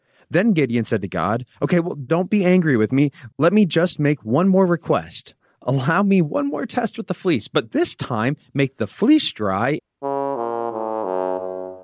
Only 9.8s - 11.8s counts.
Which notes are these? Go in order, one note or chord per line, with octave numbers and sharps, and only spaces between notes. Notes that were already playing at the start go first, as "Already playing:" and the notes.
C#3
A#2
A2
F#2
F#2